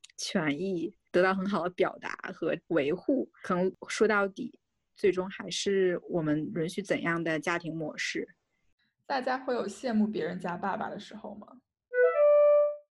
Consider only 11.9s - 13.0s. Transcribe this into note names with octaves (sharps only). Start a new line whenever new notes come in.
B4
E5
D5